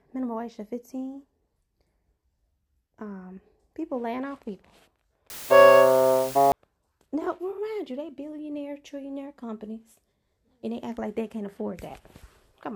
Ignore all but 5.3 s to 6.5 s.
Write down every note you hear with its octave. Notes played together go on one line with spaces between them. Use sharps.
C3 C#5
C#3